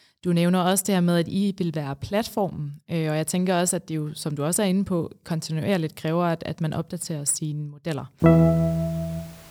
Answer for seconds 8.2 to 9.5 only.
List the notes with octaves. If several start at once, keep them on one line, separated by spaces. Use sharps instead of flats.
E2 E3 E5